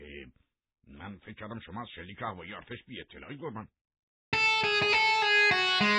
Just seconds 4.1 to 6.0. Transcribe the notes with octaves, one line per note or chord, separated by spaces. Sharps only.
A4
G#4
G#4
A4
G#4
F#4
G#3